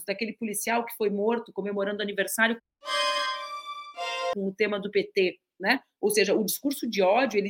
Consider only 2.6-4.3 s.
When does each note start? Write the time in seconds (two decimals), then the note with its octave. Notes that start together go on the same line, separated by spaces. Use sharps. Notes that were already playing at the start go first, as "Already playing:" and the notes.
2.85 D5 D#5 C6 G6 G#6 C7
3.31 D6
3.97 A#4 C5 F5